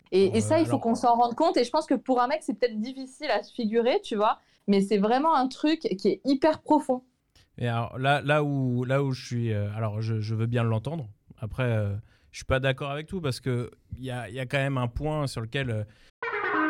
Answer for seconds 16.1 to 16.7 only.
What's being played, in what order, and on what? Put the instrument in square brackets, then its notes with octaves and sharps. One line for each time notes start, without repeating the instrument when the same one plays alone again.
[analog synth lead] A#4
G#4
F#4
D#4